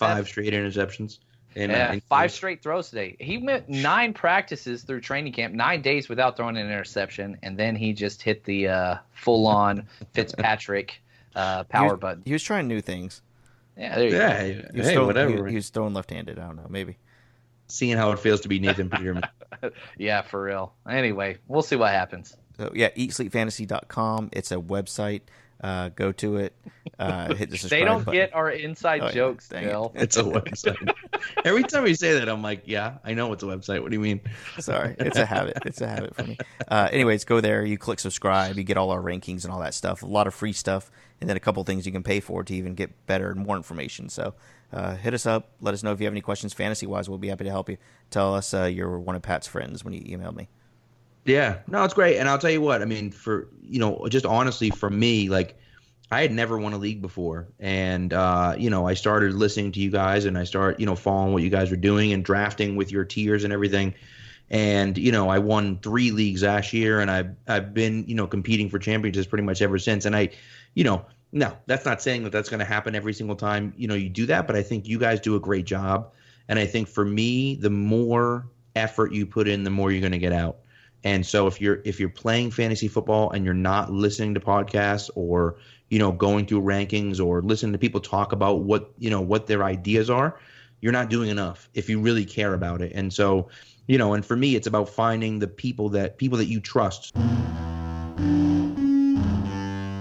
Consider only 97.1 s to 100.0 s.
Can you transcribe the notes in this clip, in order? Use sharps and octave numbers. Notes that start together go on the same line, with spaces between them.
G2 B2 A#3 B3
E2
F#1 F3 D4
C#4
A1 F2 G#2
G2